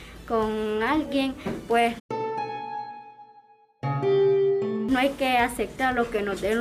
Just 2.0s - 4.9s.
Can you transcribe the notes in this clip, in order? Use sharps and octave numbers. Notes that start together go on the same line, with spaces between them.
A4
G#5
C#3
G4
A3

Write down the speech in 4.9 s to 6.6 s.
no hay que aceptar lo que nos den